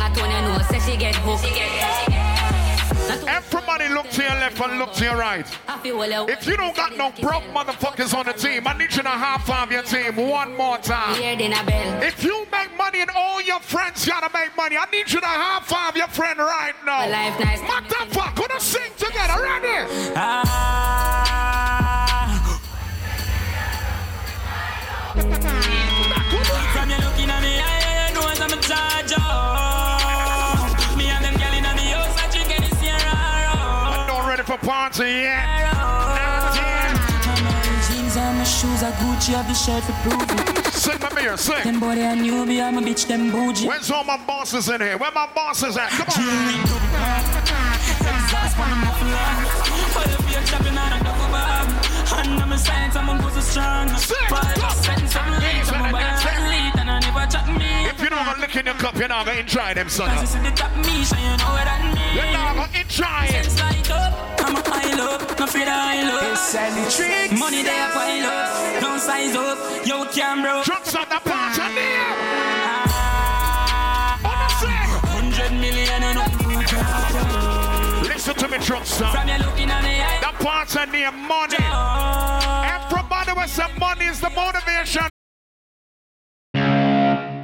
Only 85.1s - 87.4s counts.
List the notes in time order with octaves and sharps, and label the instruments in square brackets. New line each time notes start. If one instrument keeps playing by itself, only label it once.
[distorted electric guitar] C#2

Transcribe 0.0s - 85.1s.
a tone you know Say she get hooked She get, she get Everybody look to your left and look to your right. If you don't got no broke motherfuckers on the team, I need you to high five your team one more time. If you make money and all your friends gotta make money, I need you to high five your friend right now. Motherfucker, gonna sing together, ready? From party yet. And my shoes are Gucci, have the shirt for proof. Sing my mirror, sing. Them body and you be, I'm a bitch, them bougie. Where's all my bosses in here? Where my bosses at? Come on. Exhaust me. If you're not gonna lick in your cup, you're not gonna enjoy them, son. Cause you see the top me, so you know what I mean. You're not gonna enjoy it. Sense light up, I'm a high up, no afraid of high up. tricks. Money there pile up, don't size up, yo camera. Trucks on the part of them. Listen to me, Truckstop. From you looking at me, I The parts are near money. Everybody with some money is the motivation.